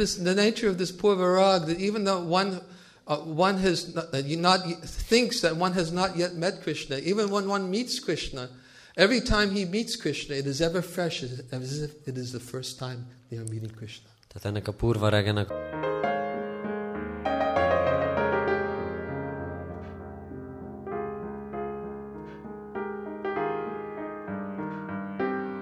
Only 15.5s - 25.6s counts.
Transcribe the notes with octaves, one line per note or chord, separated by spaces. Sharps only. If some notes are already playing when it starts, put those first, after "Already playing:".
Already playing: D#2 D#3 C5 D#5
D#3
G#4 C5
G#3 C#5 F5
G#3
G#3
D#2
C#4 D#5 G5
D#5 G5
F2 C#5 F5
C5 D#5
C#3 C5 D#5
C5 D#5
G#3 A#4 C#5
G4 A#4
G#3 G4
F2
C#3
F2
C#2
C#2
C3
C#2
G4
C#2 F4 G#4
C#2
C#2 F4 G#4
C#2
D#3
G#3
G#3 G4 A#4
D#4
G4
D#3 F4 G#4
G#3
D#4
G2
D#3
G2
C4 G4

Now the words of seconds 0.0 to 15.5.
is the nature of this purvarag that even though one uh, one has not, not thinks that one has not yet met Krishna, even when one meets Krishna, every time he meets Krishna, it is ever fresh, as if it is the first time they are meeting Krishna. Tehát ennek a purvarágának